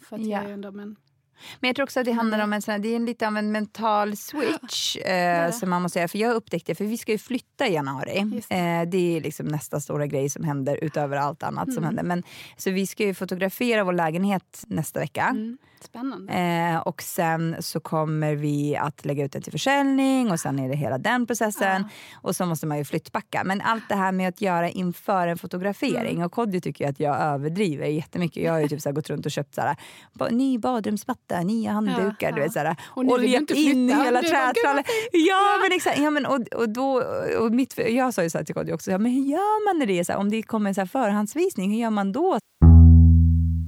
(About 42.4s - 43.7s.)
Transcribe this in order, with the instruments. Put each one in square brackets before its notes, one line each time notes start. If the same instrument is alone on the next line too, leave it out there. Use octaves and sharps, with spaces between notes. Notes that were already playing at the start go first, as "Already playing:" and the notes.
[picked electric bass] E2